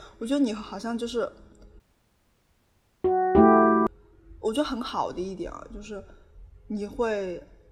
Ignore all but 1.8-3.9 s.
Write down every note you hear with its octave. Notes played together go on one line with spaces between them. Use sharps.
F#4
A3 E4 G4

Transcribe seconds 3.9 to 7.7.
我觉得很好的一点啊，就是你会